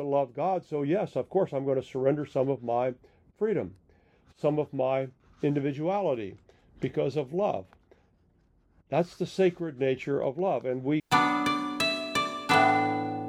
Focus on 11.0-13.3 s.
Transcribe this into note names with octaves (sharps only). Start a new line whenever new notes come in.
F#3 B3 D4 D5
D5
E5
D5
A2 E3 B3 D4 E5